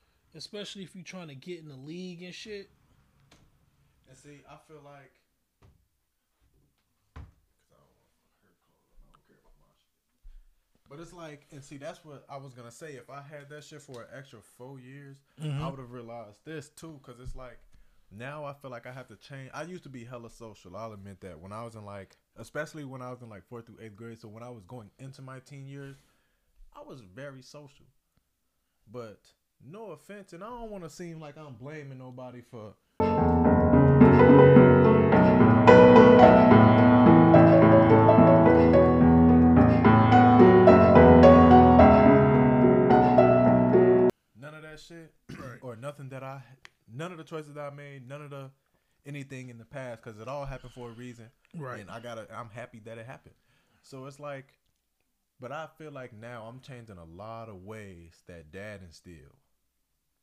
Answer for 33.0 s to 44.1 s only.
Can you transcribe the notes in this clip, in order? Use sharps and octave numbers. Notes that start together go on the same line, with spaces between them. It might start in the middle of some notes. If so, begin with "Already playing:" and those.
Already playing: F#1 A4
E2
F#1
C#3
F#2 A4
B4
C#3
B4
F#2
A3
B1
A2
B1 B4
A3 B4
F#5
B1 E5
A2
B3
E3
A1 E5
C#5
A2
C#5
A1 A4
E5
E3
C#5
E2 B4
B2 C#5
E2
B3
A1
A2
B3 F#5
F#3
F#1 E5
E2 B4
B3 C#5
B2 F#5
C#2 E5
C#3
B3
F#3
B1 F#5
B2 E5
B1
F#3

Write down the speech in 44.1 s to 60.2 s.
none of that shit or nothing that I, none of the choices that I made, none of the anything in the past, because it all happened for a reason. Right. And I gotta, I'm happy that it happened. So it's like, but I feel like now I'm changing a lot of ways that dad instilled.